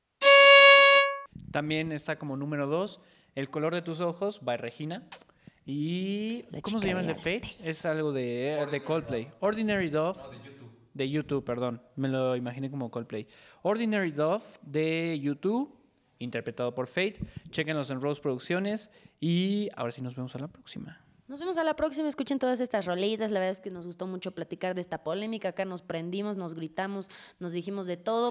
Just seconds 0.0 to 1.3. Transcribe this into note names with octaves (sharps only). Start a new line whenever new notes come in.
C#5